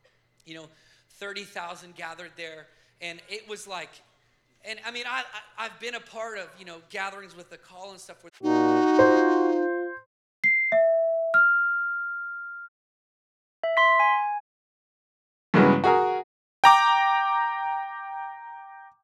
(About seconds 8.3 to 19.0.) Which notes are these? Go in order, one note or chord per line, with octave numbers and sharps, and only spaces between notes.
A#2 D#4 F#4
F4 C5
C7
E5
F6
E5
C6 B6
G#5
G2 C#3 E3 F#3 G#3 B3
F#4 G#4 A#4
G5 A#5 D6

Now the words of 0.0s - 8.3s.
you know, 30,000 gathered there. And it was like, and I mean, I, I, have been a part of, you know, gatherings with the call and stuff where